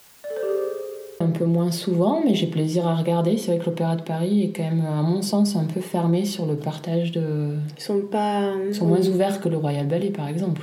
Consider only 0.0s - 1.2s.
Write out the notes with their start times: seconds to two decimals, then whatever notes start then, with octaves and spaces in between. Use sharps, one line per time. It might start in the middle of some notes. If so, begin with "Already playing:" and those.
0.24 D5
0.30 A4
0.36 C5
0.43 G4
0.49 G#4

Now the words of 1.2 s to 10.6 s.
un peu moins souvent, mais j'ai plaisir à regarder. C'est vrai que l'Opéra de Paris est quand même, à mon sens, un peu fermé sur le partage de, Ils sont pas. Ils sont moins ouverts que le Royal Ballet, par exemple.